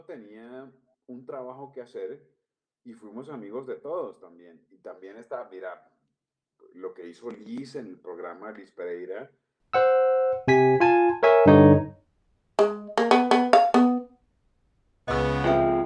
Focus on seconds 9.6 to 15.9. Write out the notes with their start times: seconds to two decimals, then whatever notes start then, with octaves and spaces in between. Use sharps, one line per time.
9.73 C5 F#5 E6
10.48 C3 G#5 B6
10.80 F4 G#5 A5
11.23 A#4 C#5 E5 G#5
11.46 G2 D3 D#4 C#5
12.59 G#3
12.98 A#3
13.11 B3
13.31 B3
13.53 F5
13.74 B3
15.08 C#2 C#3 B3 D#5 E6
15.44 F3 G#3 C4 C#5 E5